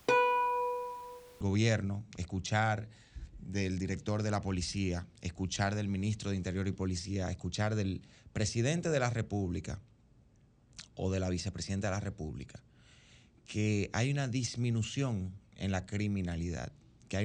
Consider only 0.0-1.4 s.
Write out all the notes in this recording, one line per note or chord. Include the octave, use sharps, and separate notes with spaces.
B4